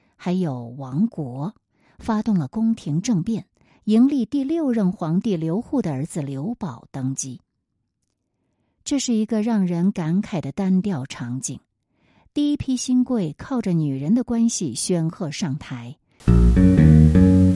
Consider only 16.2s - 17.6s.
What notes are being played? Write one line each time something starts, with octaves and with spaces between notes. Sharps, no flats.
A#1
F#2
D#2
F#2